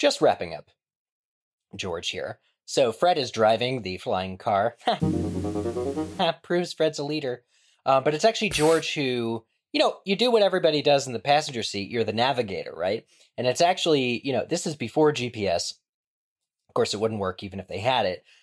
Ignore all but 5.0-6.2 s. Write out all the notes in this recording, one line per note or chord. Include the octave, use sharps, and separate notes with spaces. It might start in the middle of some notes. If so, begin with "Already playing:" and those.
F#1 F2 D#3 F3 G#3 D#4
A#2
G#2
F#2
G#2
G#2
A#2
B2
C#3
D#3